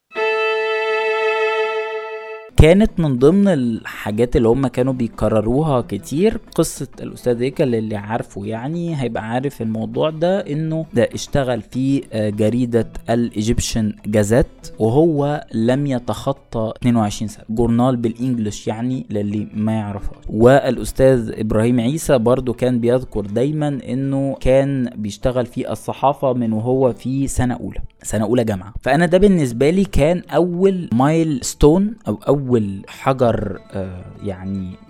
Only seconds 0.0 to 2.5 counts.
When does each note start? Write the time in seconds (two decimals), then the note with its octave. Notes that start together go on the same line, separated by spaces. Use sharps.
0.14 A4 E5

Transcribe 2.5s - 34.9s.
كانت من ضمن الحاجات اللي هم كانوا بيكرروها كتير قصة الأستاذ هيكل اللي عارفه يعني هيبقى عارف الموضوع ده إنه ده اشتغل في جريدة ال Egyptian Gazette وهو لم يتخطى 22 سنة. جورنال بال English يعني للي ما يعرفهاش والأستاذ إبراهيم عيسى برضو كان بيذكر دايما إنه كان بيشتغل في الصحافة من وهو في سنة أولى سنة أولى جامعة. فأنا ده بالنسبة لي كان أول milestone أو أول حجر آه يعني